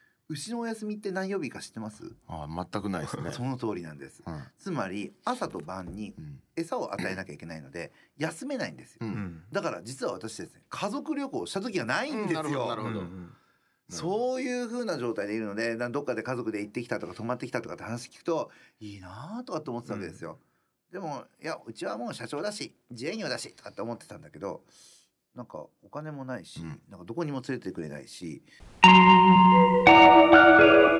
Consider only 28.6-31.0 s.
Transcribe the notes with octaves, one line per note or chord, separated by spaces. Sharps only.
F#3 A#5 C6
B4
E4 D5 F#5 A#5
F#5 F6 F#6
G#4 B4 C#5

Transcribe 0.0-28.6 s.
牛のお休みって何曜日か知ってます？あ全くないですね。その通りなんです、うん、つまり朝と晩に餌を与えなきゃいけないので休めないんですよ、うん、だから実は私ですね家族旅行した時がないんですよ、うん、なるほどそういう風な状態でいるのでどっかで家族で行ってきたとか泊まってきたとかって話聞くといいなとかって思ってたわけですよ、でもいやうちはもう社長だし自営業だしとかって思ってたんだけどなんかお金もないし、うん、なんかどこにも連れてくれないし